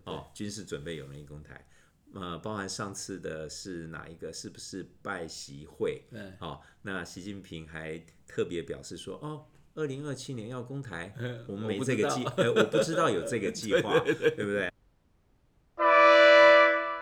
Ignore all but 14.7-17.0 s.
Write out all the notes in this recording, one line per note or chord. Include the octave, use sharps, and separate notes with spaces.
E4 B4 D5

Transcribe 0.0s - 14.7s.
哦，军事准备有能力攻台。呃，包含上次的是哪一个？是不是拜习会？对哦，那习近平还特别表示说，哦，二零二七年要攻台，我们没这个计，呃，我不知道有这个计划， 对不对？